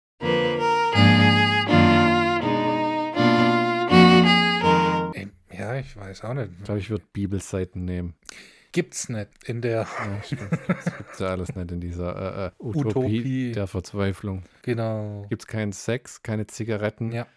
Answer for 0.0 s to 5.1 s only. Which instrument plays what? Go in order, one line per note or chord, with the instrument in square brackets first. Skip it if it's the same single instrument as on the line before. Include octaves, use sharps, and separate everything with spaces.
[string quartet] F2 D3 F3 A#3 B4
A#4
G#2 F3 A#3 D4 G#4
F#2 D#3 A#3 D4 F4
B2 G#3 D4 D#4
B2 A#3 D4 F4
F2 F3 A#3 D4 F#4
G#4
F2 D#3 G#3 A#4